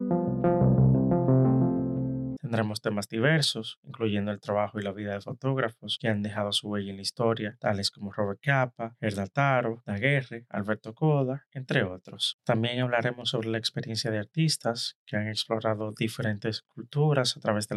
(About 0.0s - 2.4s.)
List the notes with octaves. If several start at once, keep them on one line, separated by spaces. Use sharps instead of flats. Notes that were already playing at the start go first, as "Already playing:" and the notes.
Already playing: G3 B3
F3
C2
F3
C2
C2
C3
F3
C3
C2 A3 C4
F3
C2
C2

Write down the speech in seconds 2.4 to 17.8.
Tendremos temas diversos, incluyendo el trabajo y la vida de fotógrafos que han dejado su huella en la historia, tales como Robert Capa, Herda Taro, Daguerre, Alberto Coda, entre otros. También hablaremos sobre la experiencia de artistas que han explorado diferentes culturas a través de